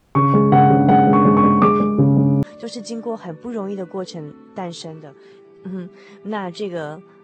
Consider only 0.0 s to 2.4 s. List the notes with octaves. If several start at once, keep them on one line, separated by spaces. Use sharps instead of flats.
C#3 C#6
G#3
C#3 F#5
C#3
G#3 F#5
G#3
C#6
G#3
C#6
G#3
G#3 D6
G#3
C#3
G#3